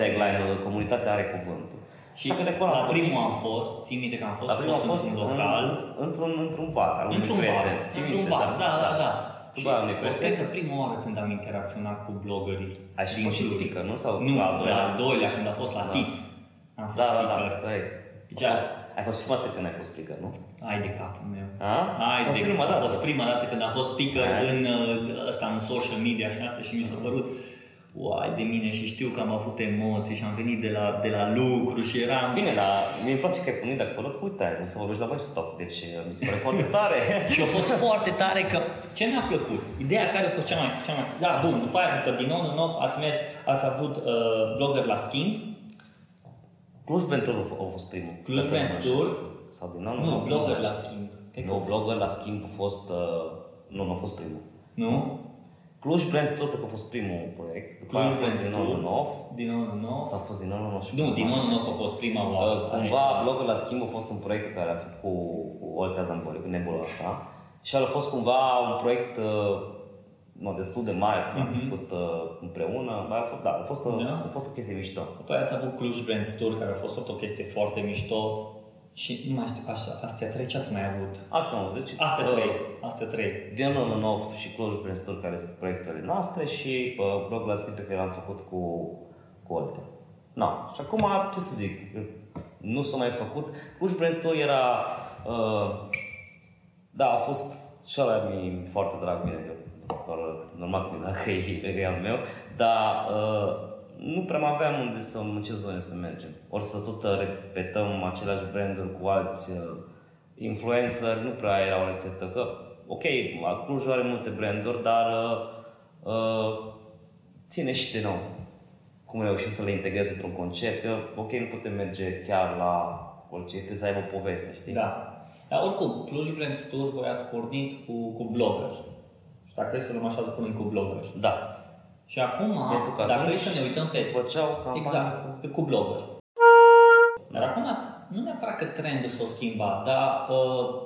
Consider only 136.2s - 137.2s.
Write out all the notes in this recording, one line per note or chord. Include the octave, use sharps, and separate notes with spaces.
A#4